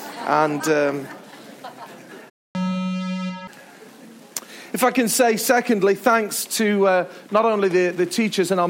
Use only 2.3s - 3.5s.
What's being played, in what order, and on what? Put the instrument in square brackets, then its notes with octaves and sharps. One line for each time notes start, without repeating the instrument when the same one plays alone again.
[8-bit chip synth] F#3